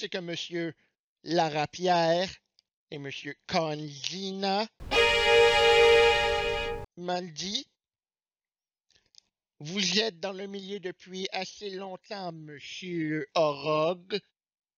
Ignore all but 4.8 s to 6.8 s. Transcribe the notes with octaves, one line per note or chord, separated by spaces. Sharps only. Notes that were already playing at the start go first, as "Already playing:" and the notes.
G#4 A#4 D5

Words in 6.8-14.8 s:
m'ont dit. Vous êtes dans le milieu depuis assez longtemps, monsieur Orog.